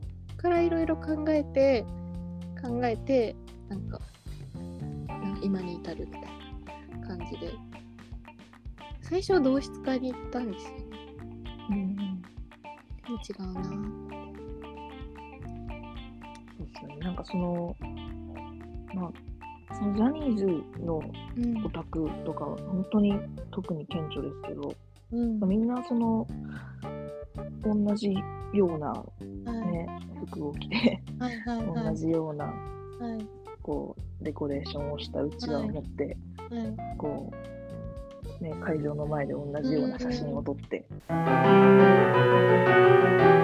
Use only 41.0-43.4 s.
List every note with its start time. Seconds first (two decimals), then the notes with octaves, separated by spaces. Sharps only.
41.09 E3
41.26 C3 G4
41.44 G3 G4
41.62 C3
41.78 F#3 G4
41.97 B2 A4
42.14 B2 B4
42.31 F#3 B4
42.48 F#3 A4
42.66 B2 F#4
42.83 B2 G4
43.01 F#3 F#4
43.19 E3 G4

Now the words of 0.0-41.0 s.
からいろいろ考えて考えてなんかなんか今に至るみたいな感じで最初は同質化に行ったんですよね。うん。違うな。そうですね。なんかその、まあ、そのジャニーズのうん。オタクとかは本当に特に顕著ですけど、うん。みんなその同じような、はい。ね、服を着て、はいはいはい。同じようなはい。こうデコレーションをしたうちわを持って、はい。こうね、会場の前で同じような写真を撮って